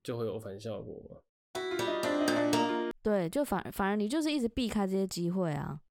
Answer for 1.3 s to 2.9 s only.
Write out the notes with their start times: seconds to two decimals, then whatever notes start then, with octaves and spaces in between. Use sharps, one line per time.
1.55 E4 F#4
1.71 F4
1.79 G3
1.87 D#4
2.03 C4 D4
2.20 D#4
2.28 A#2
2.36 D4
2.53 A#3 D#4
2.69 F4